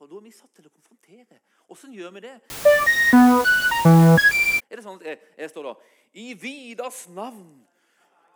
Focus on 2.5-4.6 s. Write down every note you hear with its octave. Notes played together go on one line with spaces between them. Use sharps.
D5
A#6
B3
F#6
A#5
E3
G#6
D7